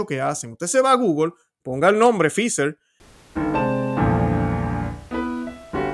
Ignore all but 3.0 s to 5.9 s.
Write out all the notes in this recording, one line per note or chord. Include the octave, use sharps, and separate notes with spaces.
G1 D#3
C3 G#3 C5 D5 A5 E7
A#1 E2 G2 A#2 D3 F3
B3 E4 B4
E5
G1 C#4 F#4 G4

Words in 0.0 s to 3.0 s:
que hacen. Usted se va a Google, ponga el nombre Pfizer,